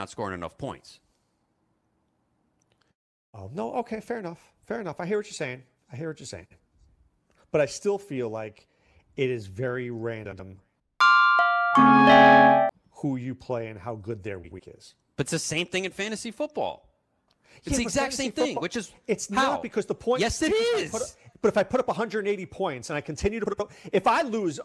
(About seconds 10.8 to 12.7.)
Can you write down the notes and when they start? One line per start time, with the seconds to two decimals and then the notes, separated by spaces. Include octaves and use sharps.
11.00 C6 D6 F6
11.39 F5
11.75 C#3 A3 C4 G#5 C#6
12.07 D5 E5 G5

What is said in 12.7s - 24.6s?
who you play and how good their week is. But it's the same thing in fantasy football. It's Yeah, the exact same thing, which is it's how? not because the point. Yes, it because if I is. up- but if I put up 180 points and I continue to put up, if I lose,